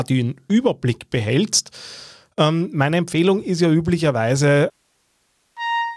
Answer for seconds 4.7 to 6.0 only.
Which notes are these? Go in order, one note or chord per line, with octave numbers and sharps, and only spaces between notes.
A#5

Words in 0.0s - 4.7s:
den Überblick behältst. Ähm, meine Empfehlung ist ja üblicherweise,